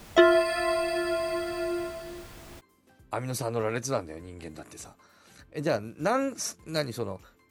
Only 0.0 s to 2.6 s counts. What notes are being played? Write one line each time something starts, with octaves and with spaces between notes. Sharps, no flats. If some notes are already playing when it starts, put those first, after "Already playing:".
F4 E5